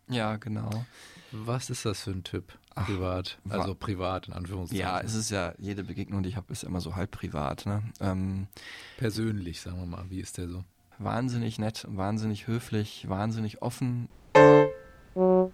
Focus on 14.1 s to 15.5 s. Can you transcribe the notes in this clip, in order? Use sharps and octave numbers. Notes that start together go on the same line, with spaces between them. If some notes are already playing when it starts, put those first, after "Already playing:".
D3 A4 C5
F#3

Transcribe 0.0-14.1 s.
Ja, genau. Was ist das für ein Typ? Privat. wa- also privat, in Anführungszeichen. Ja, es ist ja, jede Begegnung, die ich habe, ist immer so halb privat. Ne? Ähm, Persönlich, sagen wir mal. Wie ist der so? wahnsinnig nett, wahnsinnig höflich, wahnsinnig offen.